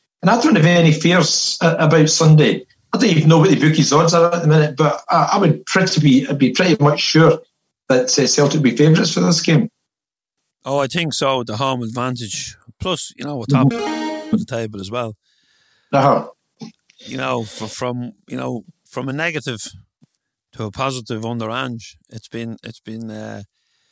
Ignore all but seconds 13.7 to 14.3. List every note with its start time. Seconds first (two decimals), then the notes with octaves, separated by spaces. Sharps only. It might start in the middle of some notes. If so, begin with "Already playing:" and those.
13.71 A#3
13.79 G#4
13.87 D#4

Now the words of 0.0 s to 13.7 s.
And I don't have any fears about Sunday. I don't even know what the bookies' odds are at the minute, but I, would pretty be, I'd be pretty much sure that uh, Celtic would be favourites for this game. Oh, I think so. The home advantage, plus you know, we're top mm-hmm.